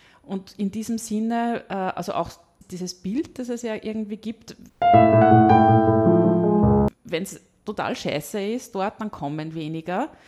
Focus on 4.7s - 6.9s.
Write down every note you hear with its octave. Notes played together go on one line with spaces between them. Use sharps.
F5
A2 E5
A2
F#5
A2
A2 G5
A2
A2
F3
F3
G#3
C#2